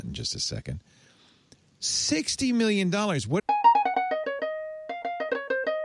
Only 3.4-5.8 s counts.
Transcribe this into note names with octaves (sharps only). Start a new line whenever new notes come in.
G#5
A#5
G#5
F#5
F#5
D#5
C#5
D#5
F5
F5
D#5
C5
C#5
C5
D#5